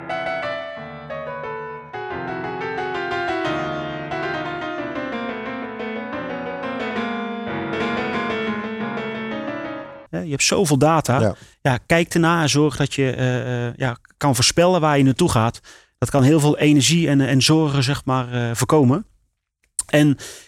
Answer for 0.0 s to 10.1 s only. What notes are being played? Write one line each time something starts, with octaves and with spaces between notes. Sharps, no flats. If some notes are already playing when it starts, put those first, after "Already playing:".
Already playing: F1 F2 C#3 E3
E5 F#5
E5 F#5
D5 E5
D#2 D3
C#5 D#5
B4 C#5
A4 B4
F#4 G#4
F1 F2 C3 D#3 F4 G4
E4 F#4
F#4 G#4
G4 A4
F#4 G#4
F4 G4
F4 G4
E4 F#4
E1 D2 D3 D#4 F4
E4 F#4
F4 G4
D#4 F4
D#4 F4
D#4 F4
C#2 B2 D4 E4
C4 D4
A#3 C4
A3 B3
A#3 C4
A3 B3
A3 B3
B3 C#4
F1 E2 B2 C4 D4
B3 C#4
B3 C#4
A#3 C4
A3 B3
A3
G#3 A#3
G1 F#2 C#3 E3
A3
G#3 A#3
A3 B3
G#3 A#3
A3
G#3
A3
F#1 F#2 C#3 G#3 A#3
A3
A3
C#4 D#4
D4 E4
C#4 D#4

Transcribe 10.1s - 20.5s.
Je hebt zoveel data. Ja. Ja. kijk erna en zorg dat je ja, kan voorspellen waar je naartoe gaat. Dat kan heel veel energie en, en zorgen zeg maar, voorkomen. En